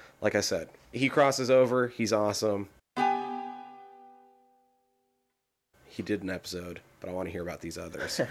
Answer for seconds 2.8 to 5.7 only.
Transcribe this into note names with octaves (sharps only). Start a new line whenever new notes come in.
B3 G4 G5 G#5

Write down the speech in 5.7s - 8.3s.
He did an episode, but I want to hear about these others.